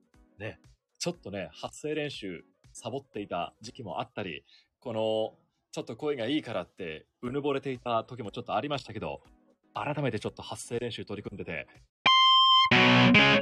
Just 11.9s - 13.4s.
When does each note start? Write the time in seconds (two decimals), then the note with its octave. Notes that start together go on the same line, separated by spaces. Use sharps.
12.07 C6
12.72 B2 F#3
13.15 G#3 C#4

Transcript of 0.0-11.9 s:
ね。ちょっとね、発声練習サボっていた時期もあったり、この、ちょっと声がいいからって、うぬぼれていた時もちょっとありましたけど、改めてちょっと発声練習取り組んでて、